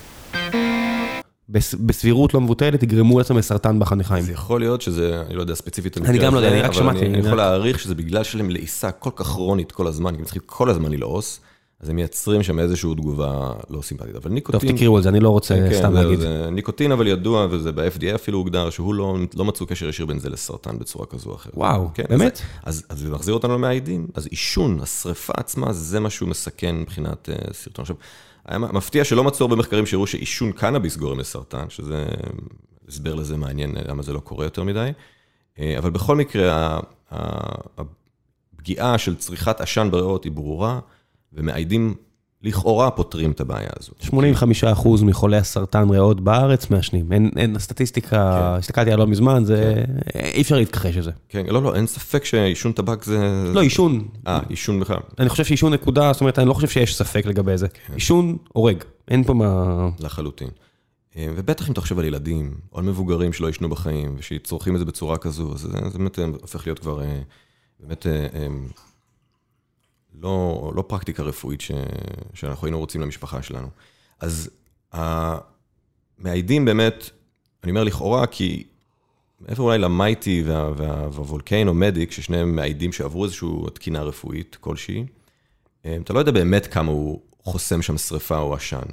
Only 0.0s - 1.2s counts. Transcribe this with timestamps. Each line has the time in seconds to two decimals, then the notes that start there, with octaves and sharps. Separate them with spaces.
0.35 F3 G6
0.53 A#3 C4 E4